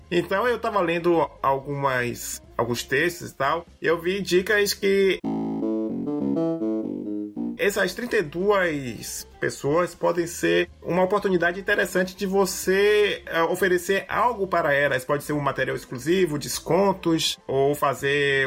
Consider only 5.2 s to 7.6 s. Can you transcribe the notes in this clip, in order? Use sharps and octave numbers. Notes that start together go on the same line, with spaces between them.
A1
A2
F#1
D3
C#2
E3
A2
G1
G#2
A#1